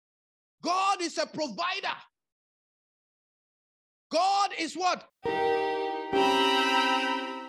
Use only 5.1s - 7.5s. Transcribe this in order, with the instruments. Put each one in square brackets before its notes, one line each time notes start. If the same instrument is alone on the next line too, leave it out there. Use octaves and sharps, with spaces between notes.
[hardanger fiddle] D#4 [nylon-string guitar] E4 A#4 [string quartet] G4
[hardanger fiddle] C4 A#5 [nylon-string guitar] C#4 E4 G4 [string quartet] G5 B5 E6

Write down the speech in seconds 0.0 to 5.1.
God is a provider. God is what?